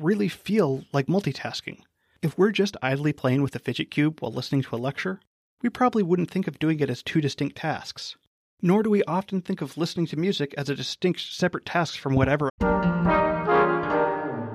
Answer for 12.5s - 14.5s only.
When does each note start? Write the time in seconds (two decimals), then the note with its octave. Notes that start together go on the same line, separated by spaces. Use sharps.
12.61 F#3 D4 G4 A#4
12.82 F3
13.04 E3 G3 A#3 D#4
13.47 G3 A#3 C#4 F4 G#4
13.83 D3
13.90 D#3 D4 G4 A#4
14.33 A2